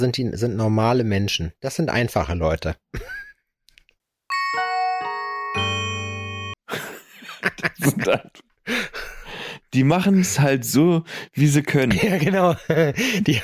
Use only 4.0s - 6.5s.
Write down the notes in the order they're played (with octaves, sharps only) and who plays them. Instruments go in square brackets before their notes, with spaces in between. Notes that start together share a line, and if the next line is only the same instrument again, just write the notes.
[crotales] C#6 A#6 C#7
[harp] A#4 F#5
G#4 A#5
[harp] G2 G3 A3 [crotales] D#7 G7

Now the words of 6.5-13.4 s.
Sind halt- Die machen es halt so, wie sie können. Ja, genau. Die